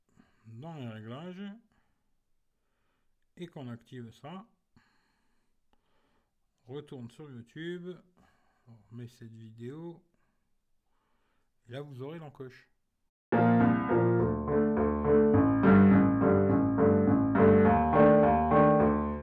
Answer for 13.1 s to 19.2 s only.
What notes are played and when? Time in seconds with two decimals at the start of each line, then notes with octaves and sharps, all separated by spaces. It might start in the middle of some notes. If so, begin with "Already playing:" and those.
13.32 A#2 F3 A#3
13.60 C2
13.89 A#2 F3 A#3
14.19 D2
14.47 D3 A3
14.76 D2
15.04 D3
15.09 A3
15.34 A1
15.63 G2 D3 G3
15.91 A1
16.21 G2 D3 G3
16.49 A1
16.78 G2 D3 A3
17.07 A1
17.35 G2 D3 A3
17.65 D#2
17.93 D#3 A3 D4
18.23 D#2
18.51 D#3 A3 D4
18.80 D2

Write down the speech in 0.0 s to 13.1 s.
dans les réglages et qu'on active ça, retourne sur YouTube, on met cette vidéo, et là vous aurez l'encoche.